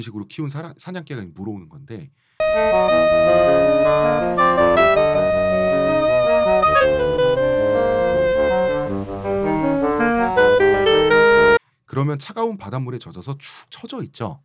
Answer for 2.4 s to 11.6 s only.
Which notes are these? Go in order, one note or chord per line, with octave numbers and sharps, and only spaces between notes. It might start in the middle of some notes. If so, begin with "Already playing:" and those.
Already playing: D#5
A3
F#3
E2 D#5
E2
F3
C#3
D4
D3
A#3
F3
C4 D5
F2 D5
G3 E5
D3 D#5
F#2 D#5
F#2
F#3
C#3
D#4
B2
A#3
F#3
D2 D#5
C#5
D2 C5
D#3 B4
C3 B4
D4 C5
G#2
A#3
F3
D2
D2
F#3
D3
G2
G2
G3
D#3
C#4
D3
A#3
F#3
G#2 B4
G#2
G4
G3
A4
D#3
G#3 A#4
D2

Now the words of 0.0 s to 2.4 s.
식으로 키운 사라, 사냥개가 물어오는 건데